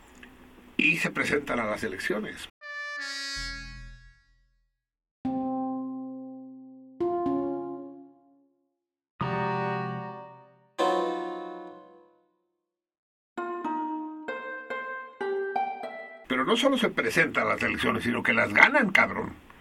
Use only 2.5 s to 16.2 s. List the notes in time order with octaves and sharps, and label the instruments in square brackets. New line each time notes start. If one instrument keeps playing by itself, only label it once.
[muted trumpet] D5
C#4
[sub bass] E1
[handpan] C4
F4
C#4
[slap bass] C3 F3 G#3 [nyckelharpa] F#4 G4 [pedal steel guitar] D5 A#5 D#6
[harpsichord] F3 F#3 B3 D#4
[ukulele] F4
D#4
C5
C5
G4
G5
E5